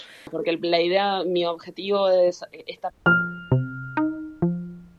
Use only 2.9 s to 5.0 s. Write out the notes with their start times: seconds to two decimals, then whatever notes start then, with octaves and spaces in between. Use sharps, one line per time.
3.06 F3 F6
3.52 C3
3.97 D#4
4.42 F3